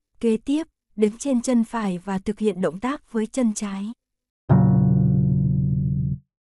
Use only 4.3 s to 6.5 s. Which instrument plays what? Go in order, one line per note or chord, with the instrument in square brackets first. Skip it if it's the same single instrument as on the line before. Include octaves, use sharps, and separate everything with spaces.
[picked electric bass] E1 A#2 C#3 F#3